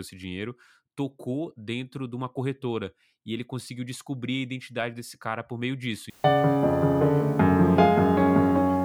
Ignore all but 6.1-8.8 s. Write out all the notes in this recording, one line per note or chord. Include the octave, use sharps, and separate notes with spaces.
C#3 D5 F#5
C#3
F2
C#3
D3
A3
F#2
F3
G#3 F5 G#5
F#2
C#4
F#2
C#4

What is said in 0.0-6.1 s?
esse dinheiro, tocou dentro de uma corretora. E ele conseguiu descobrir a identidade desse cara por meio disso.